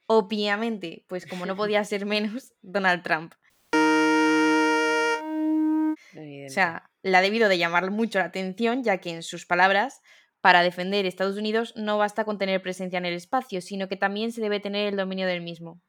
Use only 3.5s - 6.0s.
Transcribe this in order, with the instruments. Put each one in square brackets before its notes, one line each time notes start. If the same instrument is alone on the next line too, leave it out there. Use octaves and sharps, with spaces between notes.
[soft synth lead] D#4 [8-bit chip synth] A#4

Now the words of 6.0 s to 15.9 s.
O sea, le ha debido de llamar mucho la atención, ya que en sus palabras, para defender Estados Unidos no basta con tener presencia en el espacio, sino que también se debe tener el dominio del mismo.